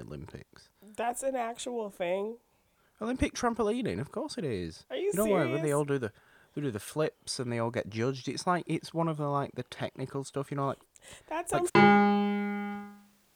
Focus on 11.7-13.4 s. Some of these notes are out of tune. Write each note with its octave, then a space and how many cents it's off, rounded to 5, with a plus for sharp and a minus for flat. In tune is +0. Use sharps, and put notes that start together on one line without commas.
G#3 -35